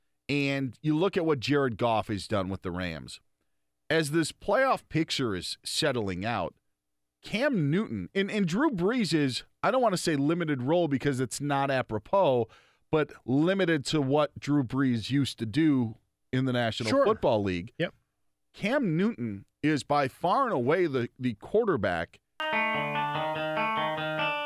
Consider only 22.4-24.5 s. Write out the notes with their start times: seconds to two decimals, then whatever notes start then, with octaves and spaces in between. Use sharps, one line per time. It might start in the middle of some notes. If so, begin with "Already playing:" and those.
Already playing: D#4
22.53 A3
22.75 D3
22.95 D4
23.15 D#3
23.36 D#3
23.57 A3
23.77 D#3
23.98 D#3
24.19 D4